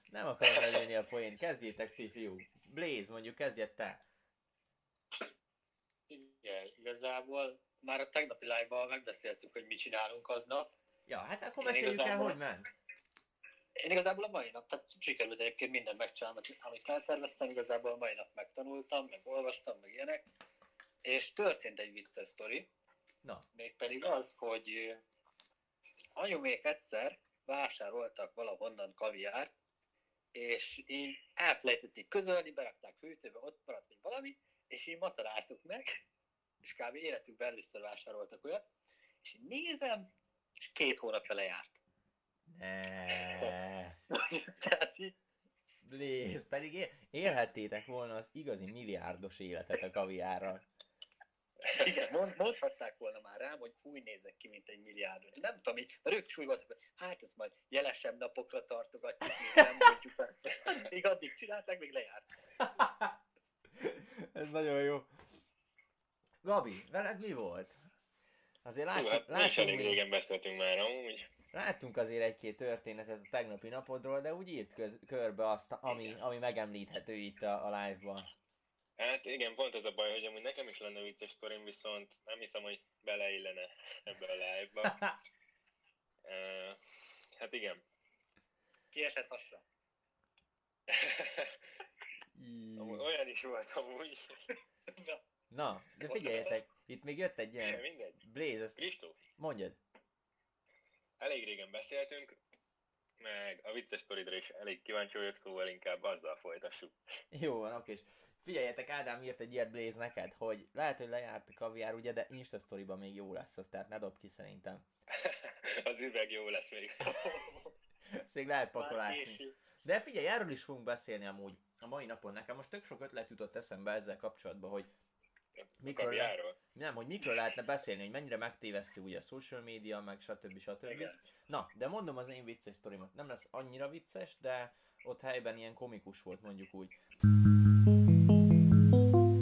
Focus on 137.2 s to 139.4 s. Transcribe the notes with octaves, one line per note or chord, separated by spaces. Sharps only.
G#2
G#2
G#2
G#3
E3
G#3
E3
G#2
B3
F4